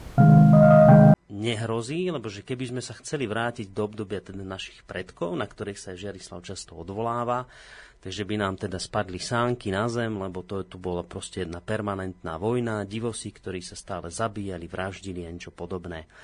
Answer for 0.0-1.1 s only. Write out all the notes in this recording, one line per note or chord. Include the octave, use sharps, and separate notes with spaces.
C3 D#3 G#3 F5
D#5
F5
D#5
C3 D#3 G#3 G5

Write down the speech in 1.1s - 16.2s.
nehrozí, lebo že keby sme sa chceli vrátiť do obdobia teda našich predkov, na ktorých sa Žiarislav často odvoláva, takže by nám teda spadli sánky na zem, lebo to tu bola proste jedna permanentná vojna, divosi, ktorí sa stále zabíjali, vraždili a niečo podobné.